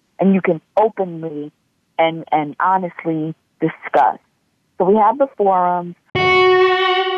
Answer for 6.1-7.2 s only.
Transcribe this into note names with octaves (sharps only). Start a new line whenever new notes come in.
F#4